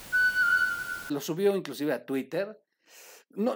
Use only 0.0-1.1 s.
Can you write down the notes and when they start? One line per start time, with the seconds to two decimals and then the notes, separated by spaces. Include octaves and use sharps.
0.13 F#6
0.43 F6
0.52 F#6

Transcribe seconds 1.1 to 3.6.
lo subió inclusive a Twitter. No,